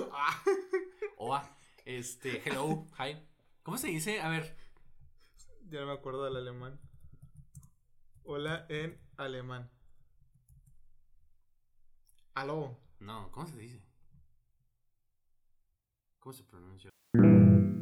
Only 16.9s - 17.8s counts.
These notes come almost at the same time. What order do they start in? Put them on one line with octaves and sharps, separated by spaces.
A#2 G2 E3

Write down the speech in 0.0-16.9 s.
Ah, Hola. Este, hello, hi. ¿Cómo se dice? A ver, ya no me acuerdo del alemán. Hola en alemán. Aló. no, ¿cómo se dice? ¿Cómo se pronuncia